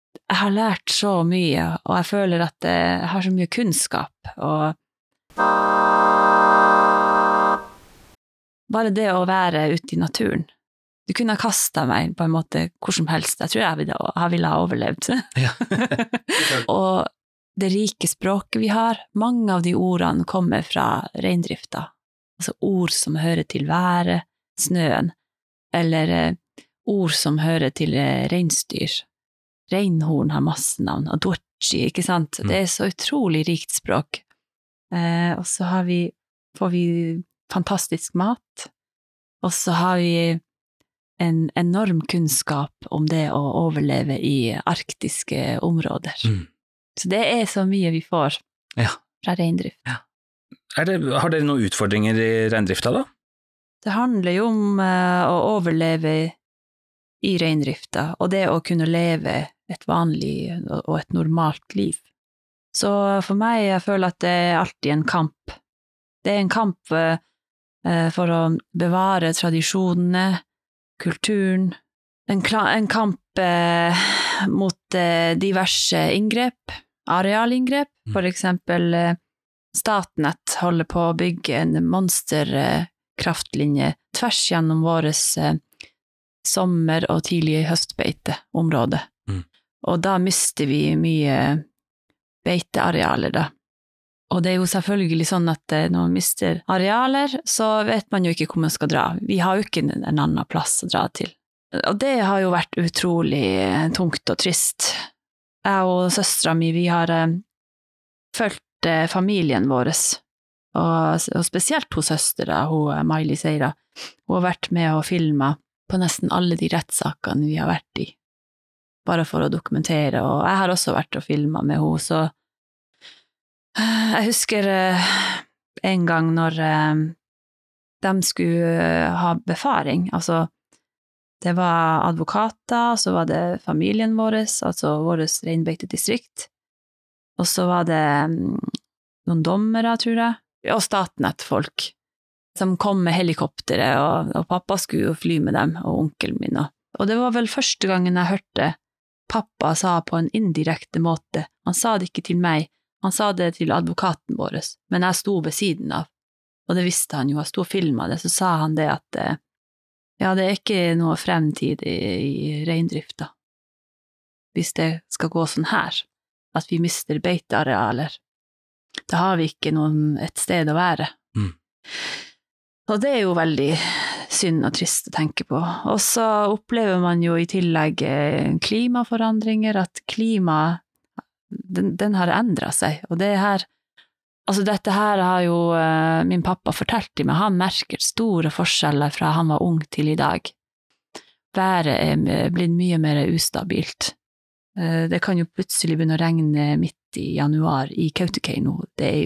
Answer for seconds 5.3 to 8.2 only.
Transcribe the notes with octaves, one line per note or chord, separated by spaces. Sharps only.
G3 A#3 D#4 C5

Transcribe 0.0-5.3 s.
Jeg har lært så mye, og jeg føler at jeg har så mye kunnskap, og